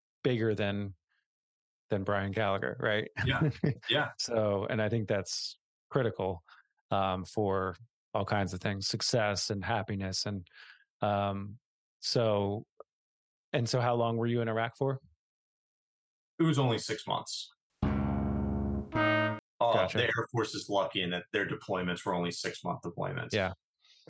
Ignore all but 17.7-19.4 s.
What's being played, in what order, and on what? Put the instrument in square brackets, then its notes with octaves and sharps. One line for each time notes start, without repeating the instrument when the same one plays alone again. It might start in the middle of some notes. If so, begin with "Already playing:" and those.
[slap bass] C#2 F#2 B2
[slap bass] A2 [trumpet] D#4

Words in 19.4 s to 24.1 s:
uh, Gotcha. the air force is lucky in that their deployments were only six month deployments Yeah.